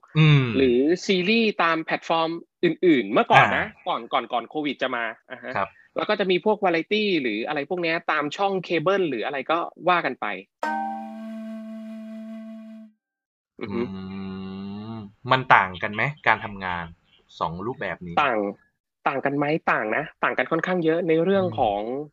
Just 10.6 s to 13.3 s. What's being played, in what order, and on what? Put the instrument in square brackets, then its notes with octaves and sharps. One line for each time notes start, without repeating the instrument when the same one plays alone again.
[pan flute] A3 [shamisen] D#4 [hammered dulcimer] G5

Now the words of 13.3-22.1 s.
อือฮึอืมมันต่างกันไหมการทำงานสองรูปแบบนี้ ต่างต่างกันไหมต่างนะ ต่างกันค่อนข้างเยอะในเรื่องอืมของ